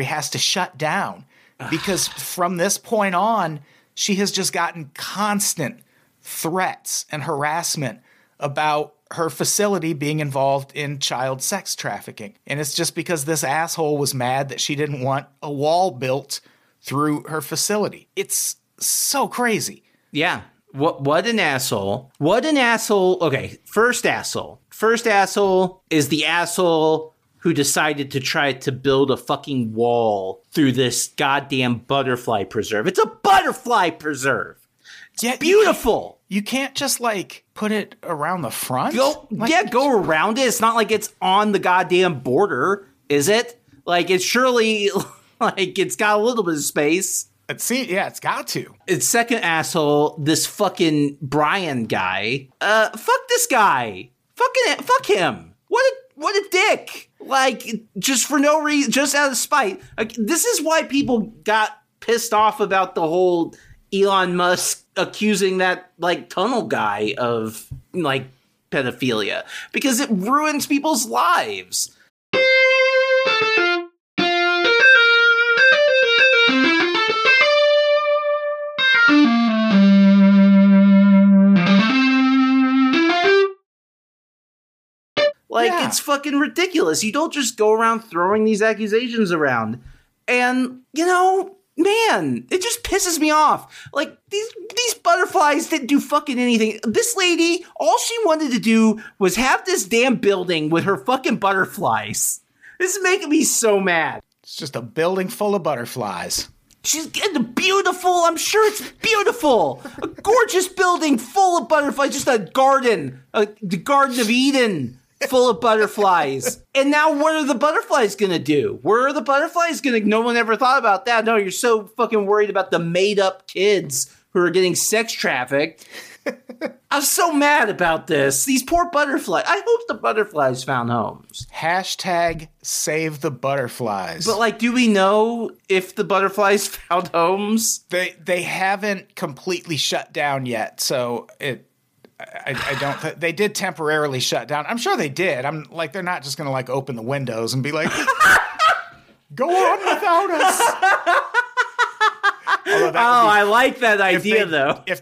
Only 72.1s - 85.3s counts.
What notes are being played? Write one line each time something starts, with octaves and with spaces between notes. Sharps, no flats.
C5
A4
A4
F4
F4
A#4
C5
A#4
C5
D5
C5
A#4
C5
A#4
C4
E4
F4
A4
A4
C5
D5
C5
A#4
D4
A#3
A3
G3
F3
G3
A3
C4
E4
F4
G4
D5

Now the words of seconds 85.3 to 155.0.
Like Yeah. it's fucking ridiculous. You don't just go around throwing these accusations around. And you know, man, it just pisses me off. Like these these butterflies didn't do fucking anything. This lady, all she wanted to do was have this damn building with her fucking butterflies. This is making me so mad. It's just a building full of butterflies. She's getting beautiful. I'm sure it's beautiful. A gorgeous building full of butterflies. Just a garden, a, the Garden of Eden, full of butterflies. And now, what are the butterflies gonna do? Where are the butterflies gonna? No one ever thought about that. No, you're so fucking worried about the made up kids who are getting sex trafficked. I'm so mad about this. These poor butterflies. I hope the butterflies found homes. Hashtag save the butterflies. But like, do we know if the butterflies found homes? they they haven't completely shut down yet, so it. I, I don't. Th- they did temporarily shut down. I'm sure they did. I'm like they're not just gonna like open the windows and be like, "Go on without us." Oh, be- I like that idea they, though. If